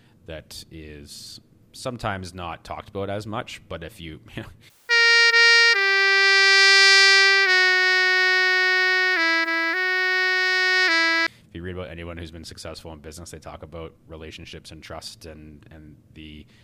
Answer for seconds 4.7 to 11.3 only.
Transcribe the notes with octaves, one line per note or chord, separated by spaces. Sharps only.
A#4
A#4
G4
F#4
E4
E4
F#4
E4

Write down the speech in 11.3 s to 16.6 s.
if you read about anyone who's been successful in business, they talk about relationships and trust and and the